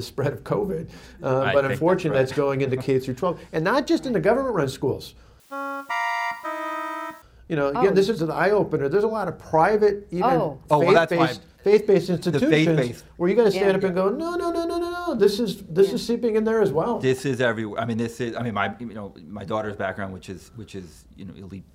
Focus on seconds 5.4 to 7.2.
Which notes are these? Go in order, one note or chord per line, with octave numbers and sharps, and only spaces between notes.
C#4
F5 A#5 B5 D6
D#4 E4 D#5 E5